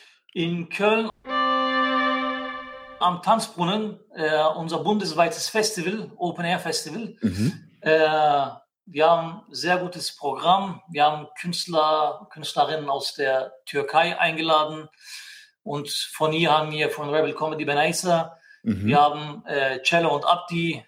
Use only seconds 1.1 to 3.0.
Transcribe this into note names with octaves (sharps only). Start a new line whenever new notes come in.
C4 D5